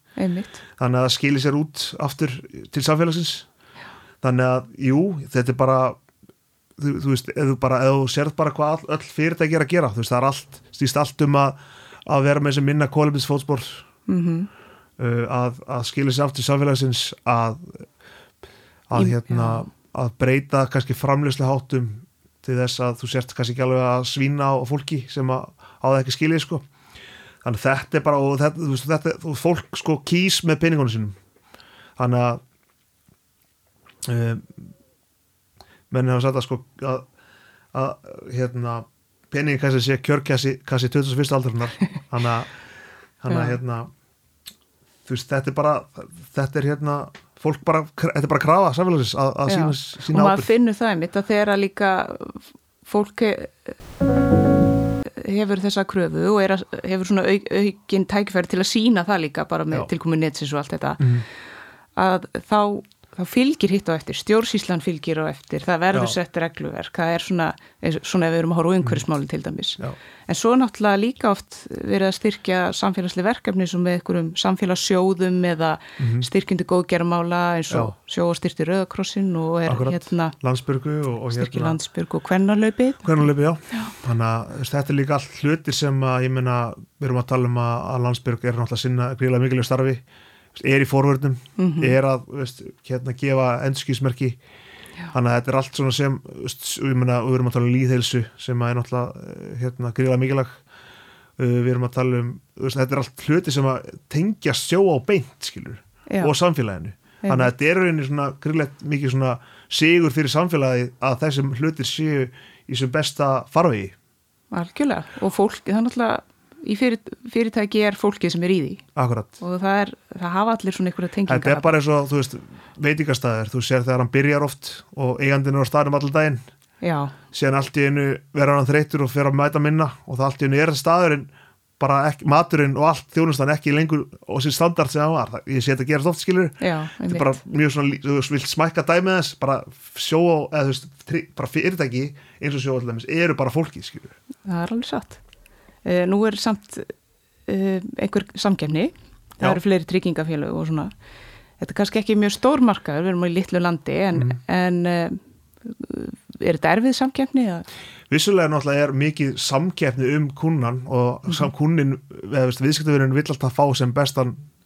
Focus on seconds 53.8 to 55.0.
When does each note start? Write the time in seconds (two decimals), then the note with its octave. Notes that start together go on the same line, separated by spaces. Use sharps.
54.00 A1 C#4
54.08 B3
54.16 C#4
54.31 G2 D3 A3 B3 E4
54.45 C#4
54.60 A1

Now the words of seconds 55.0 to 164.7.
hefur þessa kröfu og að, hefur svona auk, aukinn tækifæri til að sína það líka bara með Já. tilkomi netsins og allt þetta Mhm. að þá, þá fylgir hitt á eftir stjórnsíslan fylgir á eftir það verður Já. sett regluverk, það er svona svona ef við erum að horfa á umhverfismálin til dæmis Já. en svo náttúrulega líka oft verið að styrkja samfélagslega verkefni sem með einhverjum samfélagssjóðum eða Mhm. styrkjandi góðgermála eins og sjóa styrti Rauðakrossin og er Akkurat. hérna landsbyrgu og, og styrki hérna landsbyrg og kvennarlaupið Hvernarleipi, já. Þannig að þetta er líka allt hlutir sem að ég meina, við erum að tala um að, að landsbyrg er náttúrulega sinna gríðlega mikilvæg starfi er í forvörnum, Mhm. er að veist, hérna gefa endskísmerki þannig að þetta er allt svona sem við erum að tala um líðheilsu sem er náttúrulega eh, hérna gríðlega mikilvæg. Uh, við erum að tala um veist, þetta er allt hluti sem að tengja sjóa á beint skilur Já. og samfélaginu. Þannig að þetta er rauninni svona gríðlegt mikið svona sigur fyrir samfélagi að þessum hlutir séu í sem besta farvegi. Algjörlega. Og fólk, það er náttúrulega í fyrir, fyrirtæki er fólkið sem er í því. Akkurat. Og það, er, það hafa allir svona einhverja tengingar Þetta er bara eins og, þú veist, veitingastæðir þú sér þegar hann byrjar oft og eigandinn er á staðnum allan daginn. Síðan allt í einu verður hann þreytur og fer að mæta minna og það allt í einu er staðurinn bara ekki, maturinn og allt þjónustan ekki lengur og sér standard sem hann var. Það- ég sé þetta gerast oft skilur já, þetta er bara mjög svona, þú vilt smækka dæmið þess bara sjó eða þú veist bara fyrirtæki eins og sjó allir eru bara fólki skilur það er alveg satt nú er samt uh, einhver samkefni það Já. eru fleiri tryggingafélög og svona þetta er kannski ekki mjög stór markaður við erum á í litlu landi en, Mhm. en uh, er þetta erfið samkefni? vissulega náttúrulega er mikið samkeppni um kunnan og mm -hmm. kunnin, viðskiptavirinn vill alltaf fá sem bestan